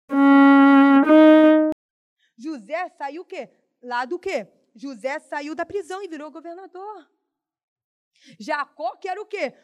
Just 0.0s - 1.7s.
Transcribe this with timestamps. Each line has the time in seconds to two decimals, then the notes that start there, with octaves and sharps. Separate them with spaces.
0.15 C#4
1.06 D#4